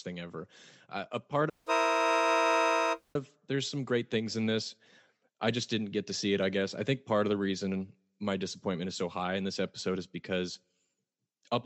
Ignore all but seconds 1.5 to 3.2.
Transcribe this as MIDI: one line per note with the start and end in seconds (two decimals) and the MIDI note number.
1.68 2.93 64
1.68 2.93 70
1.68 2.93 72
1.68 2.93 87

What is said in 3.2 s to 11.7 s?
of there's some great things in this. I just didn't get to see it. I guess I think part of the reason my disappointment is so high in this episode is because up